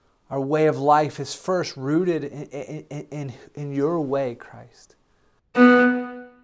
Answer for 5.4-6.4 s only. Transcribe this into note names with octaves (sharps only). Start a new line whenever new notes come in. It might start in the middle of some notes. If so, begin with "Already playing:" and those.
B3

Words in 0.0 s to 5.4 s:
Our way of life is first rooted in, in, in, in your way, Christ.